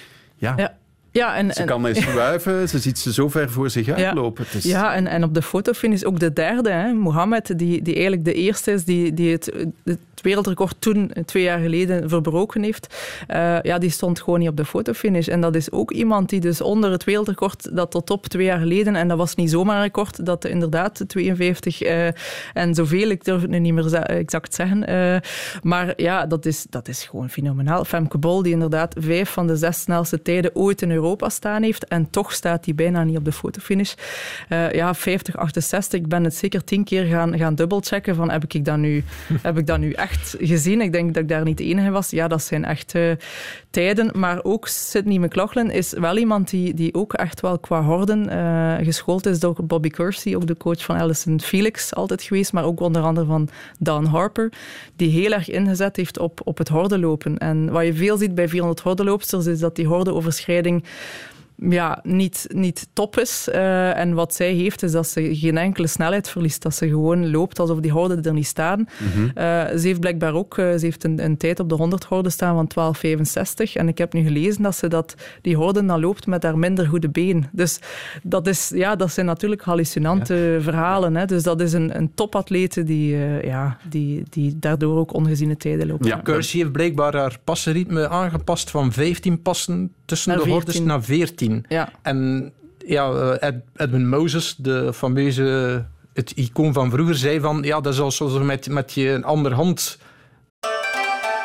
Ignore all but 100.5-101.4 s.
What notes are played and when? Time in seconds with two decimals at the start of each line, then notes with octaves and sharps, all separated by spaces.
100.63 A3 D5
100.83 G5
100.93 C4 G4
101.03 G5
101.23 A3 A5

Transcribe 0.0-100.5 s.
ja. ja. Ja, en, ze kan eens wuiven, ze ziet ze zo ver voor zich uitlopen. Ja, ja en, en op de fotofinish ook de derde, hè, Mohammed, die, die eigenlijk de eerste is die, die het, het wereldrecord toen, twee jaar geleden, verbroken heeft. Uh, ja, die stond gewoon niet op de fotofinish. En dat is ook iemand die dus onder het wereldrecord dat tot op twee jaar geleden, en dat was niet zomaar een record, dat inderdaad 52 uh, en zoveel, ik durf het nu niet meer exact zeggen. Maar ja, dat is, dat is gewoon fenomenaal. Femke Bol, die inderdaad vijf van de zes snelste tijden ooit in Europa staan heeft, en toch staat hij bijna niet op de fotofinish. ja, 50, 68, ik ben het zeker tien keer gaan, gaan dubbelchecken van heb ik dat nu, heb ik dat nu echt gezien. Ik denk dat ik daar niet de enige was. Ja, dat zijn echt tijden. Maar ook Sydney McLaughlin is wel iemand die, die ook echt wel qua horden uh, geschoold is door Bobby Kersey, ook de coach van Alison Felix altijd geweest, maar ook onder andere van Dan Harper, die heel erg ingezet heeft op, op het hordenlopen. En wat je veel ziet bij 400 hordenloopsters is dat die hordeoverschrijding ja, niet, niet top is. Uh, en wat zij heeft, is dat ze geen enkele snelheid verliest. Dat ze gewoon loopt alsof die horden er niet staan. Mm -hmm. uh, ze heeft blijkbaar ook uh, ze heeft een, een, tijd op de 100 horden staan van 12,65. En ik heb nu gelezen dat ze dat, die horden dan loopt met haar minder goede been. Dus dat, is, ja, dat zijn natuurlijk hallucinante ja. verhalen. Hè. Dus dat is een, een topatlete die, ja, die, die daardoor ook ongeziene tijden loopt. Ja, heeft blijkbaar haar passenritme aangepast van 15 passen tussen naar de 14. hordes naar 14. Ja. En ja, Ed, Edwin Moses, de fameuze, het icoon van vroeger, zei van ja, dat is alsof je met, met je andere hand